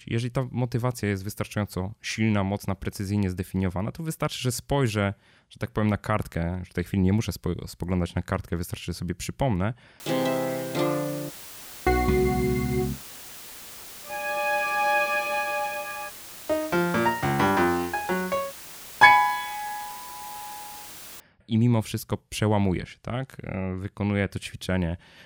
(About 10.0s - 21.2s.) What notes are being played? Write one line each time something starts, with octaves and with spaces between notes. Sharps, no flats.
C3 E3 G#3
E5
D3 F3 D4
B1 F#4 C7
C#2 B3
D5 G#5
D#4
F3
A#2
A#5
C#2
G2
F2
G#5
F#3
C#5
G#5 B5 G#6 C#7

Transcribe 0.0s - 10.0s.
Jeżeli ta motywacja jest wystarczająco silna, mocna, precyzyjnie zdefiniowana, to wystarczy, że spojrzę, że tak powiem, na kartkę, że w tej chwili nie muszę spoglądać na kartkę, wystarczy, że sobie przypomnę